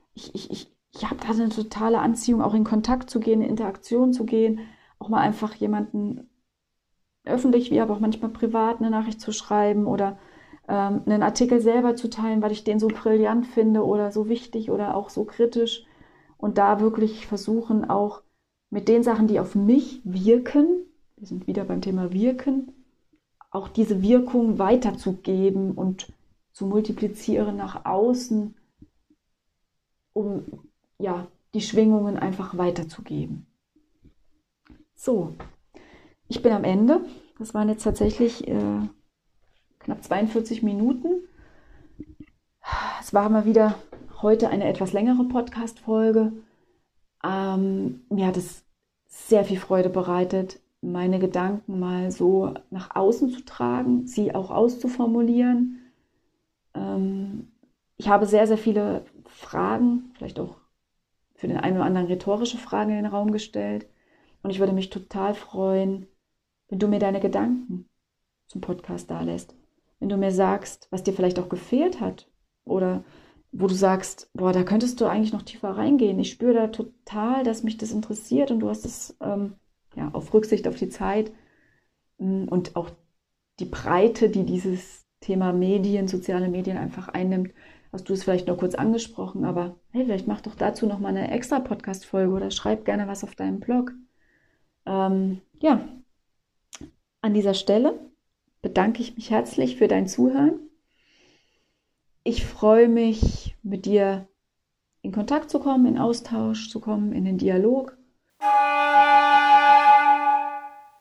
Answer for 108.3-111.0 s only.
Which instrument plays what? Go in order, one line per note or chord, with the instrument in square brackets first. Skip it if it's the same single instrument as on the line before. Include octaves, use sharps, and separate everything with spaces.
[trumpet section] D4 [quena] G#5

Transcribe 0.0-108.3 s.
ich, ich, ich, ich habe da eine totale Anziehung, auch in Kontakt zu gehen, in Interaktion zu gehen, auch mal einfach jemanden öffentlich wie aber auch manchmal privat eine Nachricht zu schreiben oder ähm, einen Artikel selber zu teilen, weil ich den so brillant finde oder so wichtig oder auch so kritisch. Und da wirklich versuchen, auch mit den Sachen, die auf mich wirken, wir sind wieder beim Thema wirken, auch diese Wirkung weiterzugeben und zu multiplizieren nach außen, um ja, die Schwingungen einfach weiterzugeben. So, ich bin am Ende. Das waren jetzt tatsächlich äh, knapp 42 Minuten. Es war mal wieder heute eine etwas längere Podcast-Folge. Ähm, mir hat es sehr viel Freude bereitet, meine Gedanken mal so nach außen zu tragen, sie auch auszuformulieren. Ähm, ich habe sehr, sehr viele Fragen, vielleicht auch für den einen oder anderen rhetorische Fragen in den Raum gestellt. Und ich würde mich total freuen, wenn du mir deine Gedanken zum Podcast da lässt. Wenn du mir sagst, was dir vielleicht auch gefehlt hat oder wo du sagst, boah, da könntest du eigentlich noch tiefer reingehen. Ich spüre da total, dass mich das interessiert und du hast es ähm, ja, auf Rücksicht auf die Zeit mm, und auch die Breite, die dieses Thema Medien, soziale Medien einfach einnimmt, hast du es vielleicht nur kurz angesprochen, aber hey, vielleicht mach doch dazu noch mal eine extra Podcast-Folge oder schreib gerne was auf deinem Blog. Ähm, ja, an dieser Stelle bedanke ich mich herzlich für dein Zuhören. Ich freue mich, mit dir in Kontakt zu kommen, in Austausch zu kommen, in den Dialog